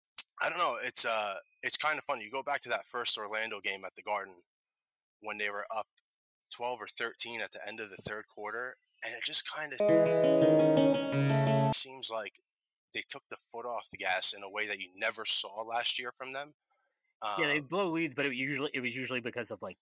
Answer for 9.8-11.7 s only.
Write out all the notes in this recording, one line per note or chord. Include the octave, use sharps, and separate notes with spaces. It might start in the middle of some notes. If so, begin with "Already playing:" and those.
Already playing: G#3
E3
G#3
C#4
D#3
C#4
C#4
C#4
C#3
A3
A3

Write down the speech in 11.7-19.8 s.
seems like they took the foot off the gas in a way that you never saw last year from them. Um, yeah, they um blow leads, but it usually it was usually because of like